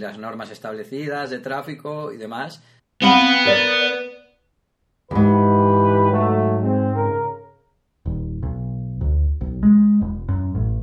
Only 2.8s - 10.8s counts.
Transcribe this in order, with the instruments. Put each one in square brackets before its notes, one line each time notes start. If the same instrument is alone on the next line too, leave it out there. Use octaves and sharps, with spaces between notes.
[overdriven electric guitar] B3 B5 [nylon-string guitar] C4 F5 F#5
[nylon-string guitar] A#4 D5
[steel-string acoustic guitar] F2 G#2 [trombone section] E3 G4 B4
[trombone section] F#3 A3
G#3 C4
C#3 A#4
[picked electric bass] D#1
B1
D2
B1
G#3
E1
F#2
A1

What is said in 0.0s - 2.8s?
las normas establecidas de tráfico y demás,